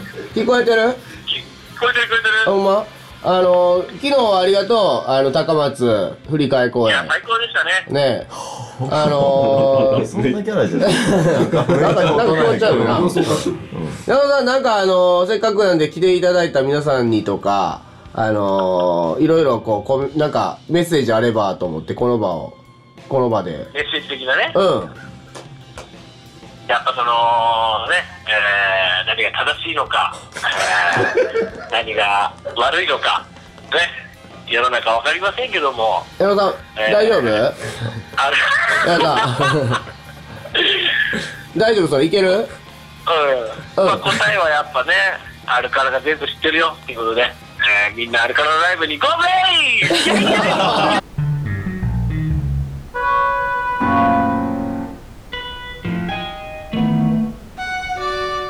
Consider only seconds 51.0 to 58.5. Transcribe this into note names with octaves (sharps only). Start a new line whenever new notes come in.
D3
G2
F#3
A#1
D#3
C#2
B4 C#5
F#2 A#2 D#3 F3 A3
B4
F2 A2 F3
D#5 G5 G#5
D#3 E3 A3 B3
F#5
F#4 D5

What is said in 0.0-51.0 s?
聞こえてる？聞こえてる聞こえてる。ほんま？あの、昨日はありがとう。あの、高松振り替え公演いや、。最高でしたね。ねえ。あのー、そんなキャラじゃない。なんか、なんかちゃうよな。山田さん、なんかあのーせっかくなんで来ていただいた皆さんにとか、あのー、いろいろこうこう、なんかメッセージあればと思って、この場を、この場で。メッセージ的なね。うん。やっぱその、ね、えー、何が正しいのか、えー、何が悪いのか、ね。世の中わかりませんけども、山田さん、えー大丈夫？ある。山田さん。大丈夫それいける？うん。まあ答えはやっぱね、アルカラが全部知ってるよっていうことで、えー、みんなアルカラのライブに行こうぜ